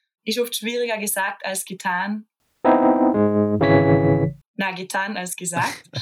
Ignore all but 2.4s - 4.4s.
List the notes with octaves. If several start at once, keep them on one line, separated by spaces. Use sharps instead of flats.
B3 C4 D#4 E4
G#2 G#3
G#1 C#3 E3 C#5 B6